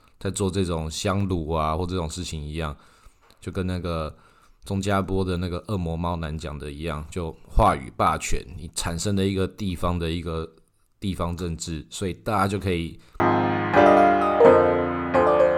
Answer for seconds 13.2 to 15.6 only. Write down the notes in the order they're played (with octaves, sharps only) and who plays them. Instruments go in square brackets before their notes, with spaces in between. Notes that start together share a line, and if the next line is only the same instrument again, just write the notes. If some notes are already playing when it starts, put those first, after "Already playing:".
Already playing: [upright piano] G#1 G#2 F3 C4
[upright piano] D2 D3 G3 D4 F4 [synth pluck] G5
[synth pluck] D#5
F5
D#5
A#4
[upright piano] F2 D3 F3 [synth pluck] C5
[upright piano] D2 D3 F3 [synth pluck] C5
[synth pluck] D5
C5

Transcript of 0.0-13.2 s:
在做这种香炉啊或这种事情一样，就跟那个钟家波的那个恶魔猫男讲的一样，就话语霸权，你产生的一个地方的一个地方政治，所以大家就可以